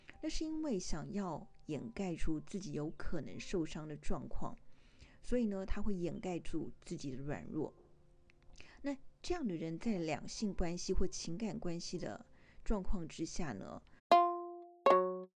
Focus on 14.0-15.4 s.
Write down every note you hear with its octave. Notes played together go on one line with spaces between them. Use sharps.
F4
F#3 C#5